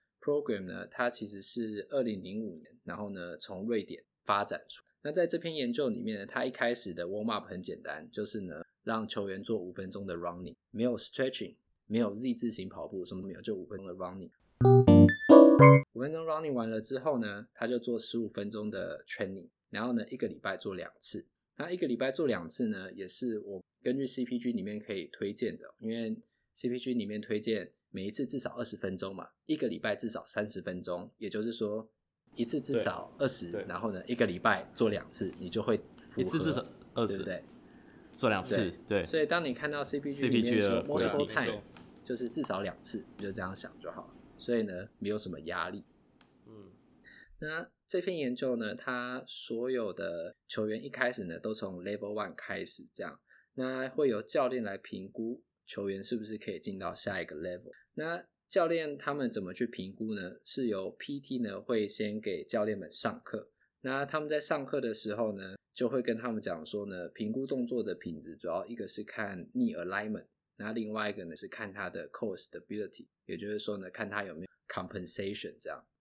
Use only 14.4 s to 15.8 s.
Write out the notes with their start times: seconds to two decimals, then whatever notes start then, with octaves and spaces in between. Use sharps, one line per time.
14.61 B2 G4
14.87 G2 F3 A#3 D4
15.09 A6
15.29 C#4 D#4 E4 B4 C#5 D5
15.59 C#3 B4 D5 C6 C7 C#7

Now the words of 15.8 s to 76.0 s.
五分钟 running 完了之后呢，他就做十五分钟的 training，然后呢一个礼拜做两次。那一个礼拜做两次呢，也是我根据 CPG 里面可以推荐的，因为 CPG 里面推荐每一次至少二十分钟嘛，一个礼拜至少三十分钟，也就是说 一次至少二十，然后呢一个礼拜做两次，你就会。一次至少二十，对不对？做两次，对，对。所以当你看到 CPG 里面说 multiple time，就是至少两次，你就这样想就好了。所以呢，没有什么压力。嗯，那这篇研究呢，它所有的球员一开始呢，都从 Level One 开始，这样，那会由教练来评估球员是不是可以进到下一个 level。那教练他们怎么去评估呢？是由 PT 呢会先给教练们上课，那他们在上课的时候呢，就会跟他们讲说呢，评估动作的品质，主要一个是看 knee alignment，那另外一个呢是看他的 core stability，也就是说呢，看他有没有 compensation 这样。